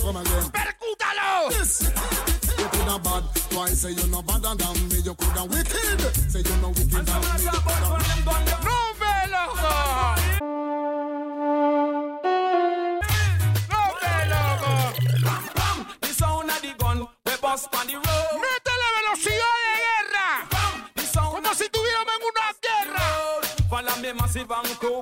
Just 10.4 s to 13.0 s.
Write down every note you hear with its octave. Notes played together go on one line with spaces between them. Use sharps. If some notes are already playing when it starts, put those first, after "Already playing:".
Already playing: D4
D4
F#4
F4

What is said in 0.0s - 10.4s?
Percútalo. You coulda bad, why say you no than me? You coulda wicked, say you no wicked than me. No ve loco,